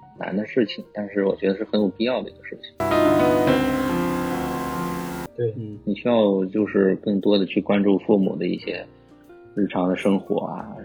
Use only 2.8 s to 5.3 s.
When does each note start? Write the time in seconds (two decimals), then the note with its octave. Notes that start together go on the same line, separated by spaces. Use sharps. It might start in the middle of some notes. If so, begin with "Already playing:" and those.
Already playing: C2 G2 E4 F#4
2.91 D#4 F4
3.05 D3
3.19 B3
3.47 C#2 C4
3.89 F3
4.31 D2
4.73 F3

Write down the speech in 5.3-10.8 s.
对，嗯你需要就是更多的去关注父母的一些日常的生活啊、